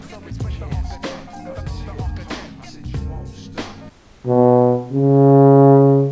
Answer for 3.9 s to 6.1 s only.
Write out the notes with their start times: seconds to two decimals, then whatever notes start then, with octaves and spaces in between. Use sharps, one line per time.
4.26 B2
4.92 C#3